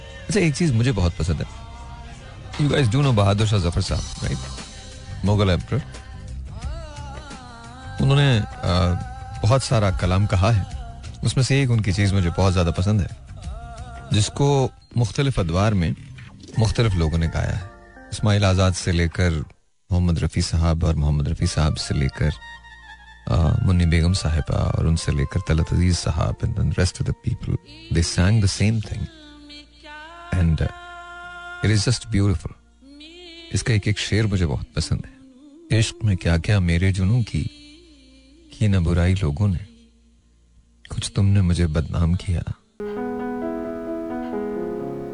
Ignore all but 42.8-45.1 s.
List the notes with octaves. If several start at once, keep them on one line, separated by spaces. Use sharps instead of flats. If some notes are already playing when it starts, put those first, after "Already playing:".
Already playing: G#3
B3
B3
E4
E4
E4
B3
G#3
F3
C#3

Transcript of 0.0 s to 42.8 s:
अच्छा एक चीज़ मुझे बहुत पसंद है। You guys do know Bahadur Shah Zafar साहब राइट मुगल एम्पर उन्होंने बहुत सारा कलाम कहा है। उसमें से एक उनकी चीज़ मुझे बहुत ज़्यादा पसंद है, जिसको मुख्तलिफ़ अदवार में मुख्तलिफ़ लोगों ने गाया है। इसमाइल आज़ाद से लेकर मोहम्मद रफ़ी साहब और मोहम्मद रफ़ी साहब से लेकर मुन्नी बेगम साहिबा और उनसे लेकर तलत अज़ीज़ साहब and rest of the people they sang the same thing and it is just beautiful इसका एक एक शेर मुझे बहुत पसंद है। इश्क में क्या क्या मेरे जुनू की की न बुराई लोगों ने। कुछ तुमने मुझे बदनाम किया,